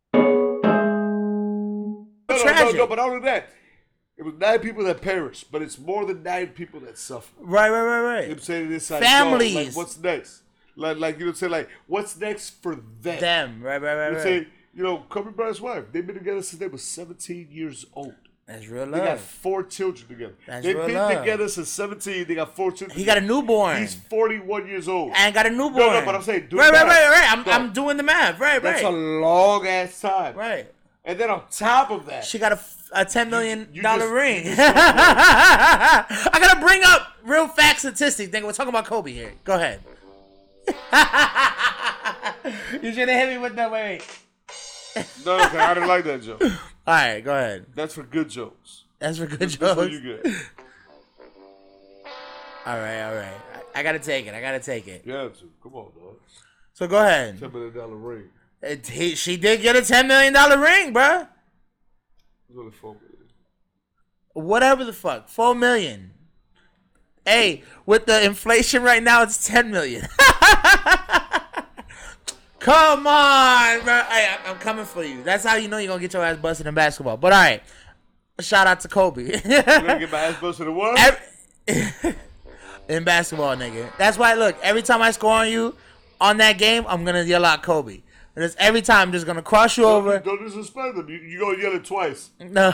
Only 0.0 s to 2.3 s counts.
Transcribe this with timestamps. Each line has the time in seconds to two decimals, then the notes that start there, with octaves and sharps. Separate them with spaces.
0.14 B3 G#4 B4 C#5
0.64 G#3 G#4 C5 E5